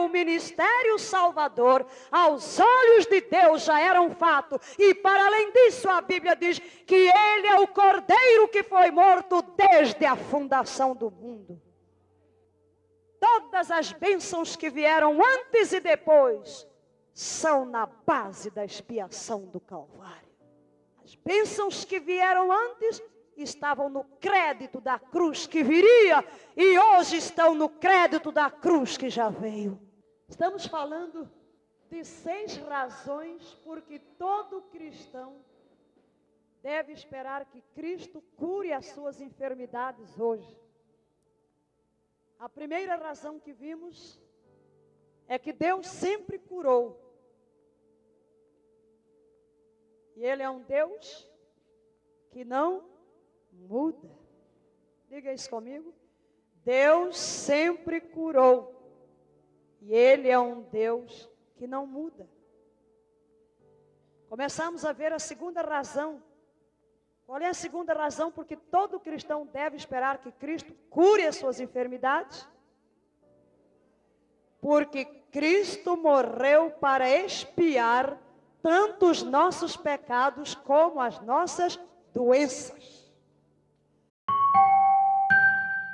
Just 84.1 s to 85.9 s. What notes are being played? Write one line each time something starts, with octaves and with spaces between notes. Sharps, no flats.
C#6
G5
G6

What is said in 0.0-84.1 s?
ministério salvador, aos olhos de Deus já era um fato. E para além disso, a Bíblia diz que ele é o cordeiro que foi morto desde a fundação do mundo todas as bênçãos que vieram antes e depois são na base da expiação do Calvário. As bênçãos que vieram antes estavam no crédito da cruz que viria e hoje estão no crédito da cruz que já veio. Estamos falando de seis razões porque todo cristão deve esperar que Cristo cure as suas enfermidades hoje. A primeira razão que vimos é que Deus sempre curou. E Ele é um Deus que não muda. Diga isso comigo. Deus sempre curou. E Ele é um Deus que não muda. Começamos a ver a segunda razão qual é a segunda razão porque todo cristão deve esperar que Cristo cure as suas enfermidades? Porque Cristo morreu para expiar tanto os nossos pecados como as nossas doenças.